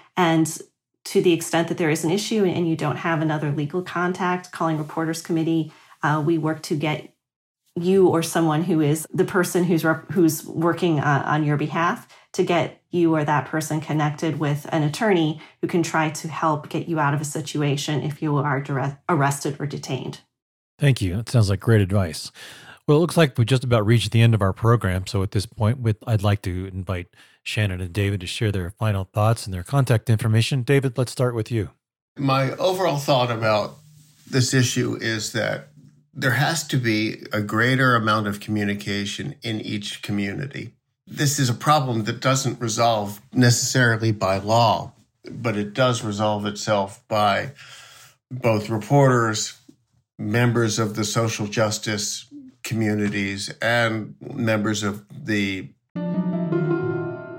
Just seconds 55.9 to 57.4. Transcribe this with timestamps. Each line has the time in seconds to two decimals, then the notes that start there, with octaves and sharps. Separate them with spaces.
55.95 F3 D4
56.14 F#3 D#4
56.33 F3 E4
56.47 E3
56.52 D#3 F4
56.65 F#4
56.71 F4
56.83 A#2